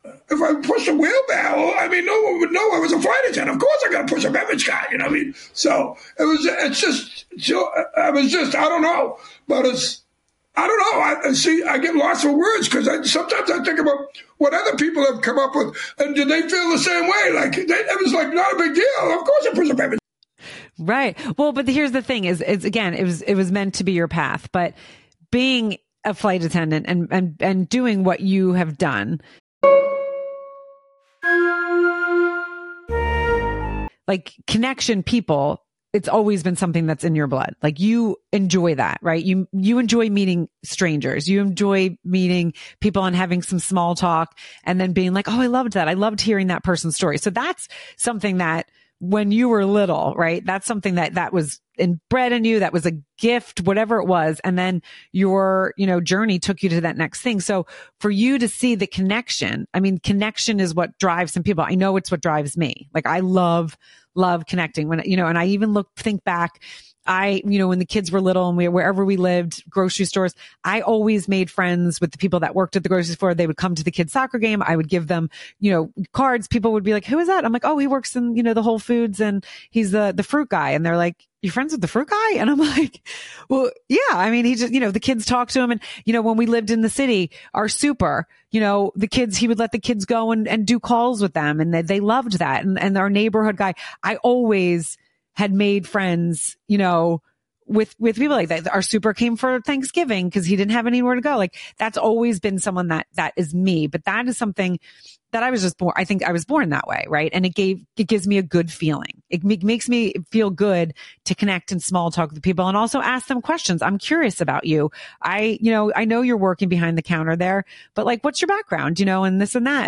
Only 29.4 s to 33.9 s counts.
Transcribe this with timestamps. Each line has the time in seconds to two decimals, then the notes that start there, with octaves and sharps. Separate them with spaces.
29.63 C#5
31.23 F4 G#6
31.39 F6
32.89 D2 A#4
33.28 G#1
33.61 A5